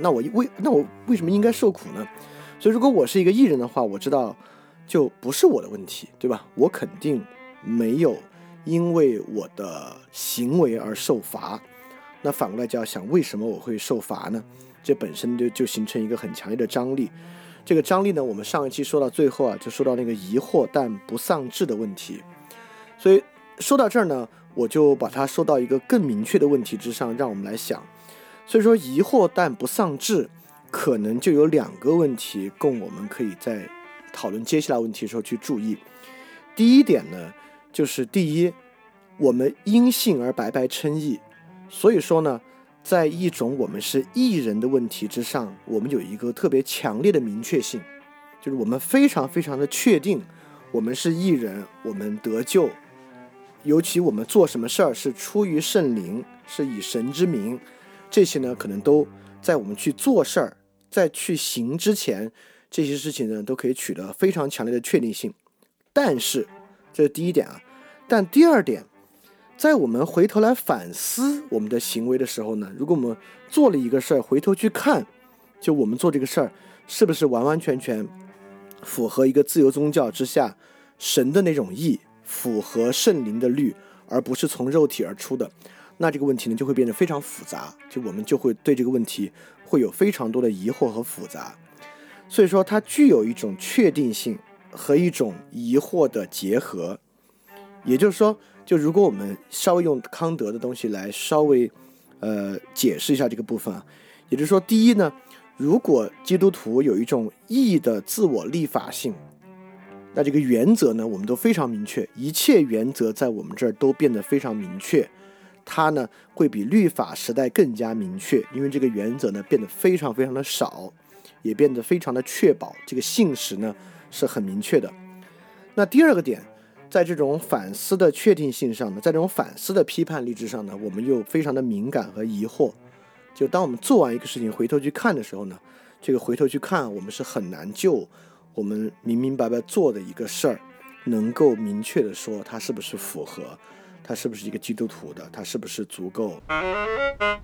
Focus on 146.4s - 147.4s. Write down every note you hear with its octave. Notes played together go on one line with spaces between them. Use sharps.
D#3
F#3
G#3
A3
C#4
G#3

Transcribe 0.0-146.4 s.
那我为那我为什么应该受苦呢？所以如果我是一个艺人的话，我知道就不是我的问题，对吧？我肯定没有因为我的行为而受罚。那反过来就要想，为什么我会受罚呢？这本身就就形成一个很强烈的张力。这个张力呢，我们上一期说到最后啊，就说到那个疑惑但不丧志的问题。所以说到这儿呢，我就把它说到一个更明确的问题之上，让我们来想。所以说，疑惑但不丧志，可能就有两个问题供我们可以在讨论接下来问题的时候去注意。第一点呢，就是第一，我们因信而白白称义，所以说呢，在一种我们是义人的问题之上，我们有一个特别强烈的明确性，就是我们非常非常的确定，我们是义人，我们得救，尤其我们做什么事儿是出于圣灵，是以神之名，这些呢，可能都在我们去做事儿，在去行之前，这些事情呢，都可以取得非常强烈的确定性。但是，这是第一点啊。但第二点，在我们回头来反思我们的行为的时候呢，如果我们做了一个事儿，回头去看，就我们做这个事儿是不是完完全全符合一个自由宗教之下神的那种意，符合圣灵的律，而不是从肉体而出的，那这个问题呢就会变得非常复杂，就我们就会对这个问题会有非常多的疑惑和复杂。所以说，它具有一种确定性。和一种疑惑的结合，也就是说，就如果我们稍微用康德的东西来稍微，呃，解释一下这个部分啊，也就是说，第一呢，如果基督徒有一种意义的自我立法性，那这个原则呢，我们都非常明确，一切原则在我们这儿都变得非常明确，它呢会比律法时代更加明确，因为这个原则呢变得非常非常的少，也变得非常的确保这个信实呢。是很明确的。那第二个点，在这种反思的确定性上呢，在这种反思的批判力之上呢，我们又非常的敏感和疑惑。就当我们做完一个事情回头去看的时候呢，这个回头去看，我们是很难就我们明明白白做的一个事儿，能够明确的说它是不是符合，它是不是一个基督徒的，它是不是足够，